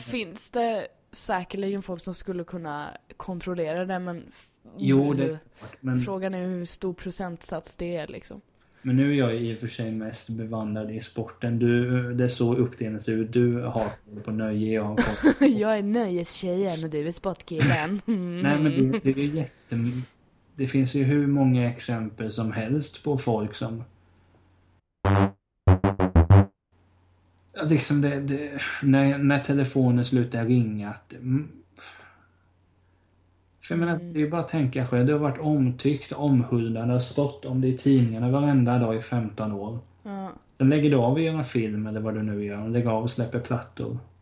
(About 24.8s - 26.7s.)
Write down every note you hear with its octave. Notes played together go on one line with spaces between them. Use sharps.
G2
F#2
G2
F#2
E2
G2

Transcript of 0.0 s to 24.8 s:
finns det säkerligen folk som skulle kunna kontrollera det men... Jo, det men... Frågan är hur stor procentsats det är liksom. Men nu är jag i och för sig mest bevandrad i sporten. Du, det är så uppdelningen ser ut. Du har på nöje, jag har på... jag är nöjestjejen och du är sportkillen. Mm. Nej men det, det är jätte... Det finns ju hur många exempel som helst på folk som...